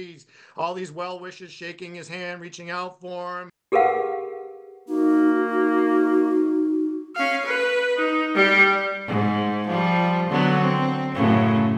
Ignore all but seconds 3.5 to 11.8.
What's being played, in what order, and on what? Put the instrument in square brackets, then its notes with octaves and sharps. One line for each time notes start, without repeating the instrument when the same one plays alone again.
[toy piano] G4 G#4 A#4 B4 F5 F#5
[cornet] A#3 [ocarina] D#4 [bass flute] F#4
[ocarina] D#4
[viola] C#4 F5
B4
D#4
G3 G4
[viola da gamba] G#2
F3 G3
D3 F#3 B3
C4
F#2 A2 C#3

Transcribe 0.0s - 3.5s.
He's all these well wishes shaking his hand, reaching out for him.